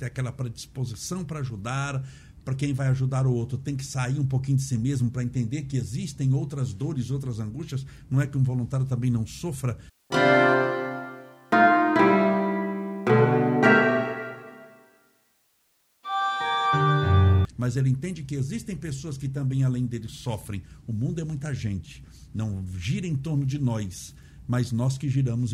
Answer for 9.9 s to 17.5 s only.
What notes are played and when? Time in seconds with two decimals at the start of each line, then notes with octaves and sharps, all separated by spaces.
10.12 C3 D4 F4 C5 D5 B5
11.52 D#4 F4
11.96 G3 E4
13.07 B2 D3
13.63 G4 A#4 C#5 E5
16.07 G5 D6
16.40 A#4 G#6
16.72 D3 G4 F#6
17.02 F#2 A#2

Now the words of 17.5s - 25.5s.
mas ele entende que existem pessoas que também, além dele, sofrem. O mundo é muita gente, não gira em torno de nós, mas nós que giramos